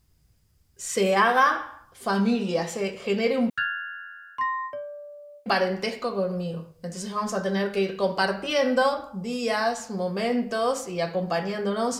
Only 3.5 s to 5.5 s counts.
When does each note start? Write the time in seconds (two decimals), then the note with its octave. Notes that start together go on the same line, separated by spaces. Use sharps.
3.58 F6 F#6 G#6 A6 F7
4.38 C6 A#6
4.73 D5